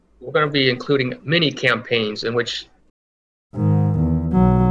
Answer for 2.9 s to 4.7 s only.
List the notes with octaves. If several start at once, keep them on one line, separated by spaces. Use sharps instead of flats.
G#2 D#3
E2
B1 F#3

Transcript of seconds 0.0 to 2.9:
we're going to be including mini campaigns in which